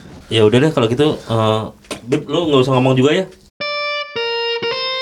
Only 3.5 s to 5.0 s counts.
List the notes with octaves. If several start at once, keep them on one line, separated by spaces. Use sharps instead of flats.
D5
A#4
A#4
C5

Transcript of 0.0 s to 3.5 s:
Ya udah deh kalau gitu eh Bib lu nggak usah ngomong juga ya.